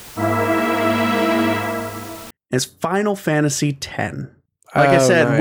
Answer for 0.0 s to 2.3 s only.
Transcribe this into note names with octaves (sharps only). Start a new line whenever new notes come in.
G#2 A#3 E4 E5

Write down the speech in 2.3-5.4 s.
Is Final Fantasy X. Like I Oh, said, nice.